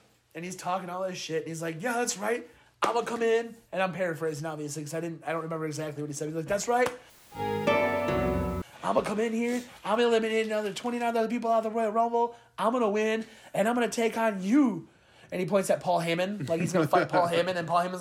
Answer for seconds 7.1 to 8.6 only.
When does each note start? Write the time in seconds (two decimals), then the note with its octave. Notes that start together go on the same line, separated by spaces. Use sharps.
7.33 G#1 G#4 A#4
7.67 F#2 B3 A4 D5 E5
8.08 C2 F2 F#3